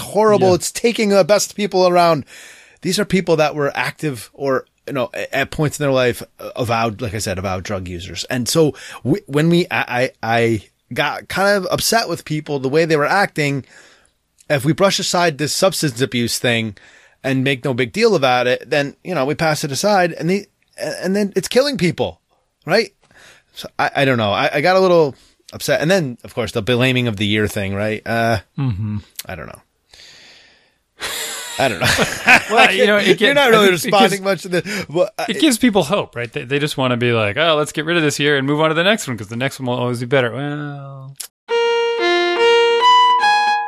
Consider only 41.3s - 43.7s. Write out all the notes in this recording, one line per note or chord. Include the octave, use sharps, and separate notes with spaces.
A#4
F4
A#4
B5
G#5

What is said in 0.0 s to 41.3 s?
horrible. Yeah. It's taking the best people around. These are people that were active or, you know, at points in their life, uh, avowed, like I said, avowed drug users. And so we, when we, I, I, got kind of upset with people, the way they were acting. If we brush aside this substance abuse thing and make no big deal about it, then, you know, we pass it aside and the, and then it's killing people, right? So I, I don't know. I, I got a little upset. And then, of course, the blaming of the year thing, right? Uh, I don't know. I don't know. Well, you know, it You're not really responding gives- much to the. Well, I- It gives people hope, right? They, they just want to be like, oh, let's get rid of this year and move on to the next one because the next one will always be better. Well,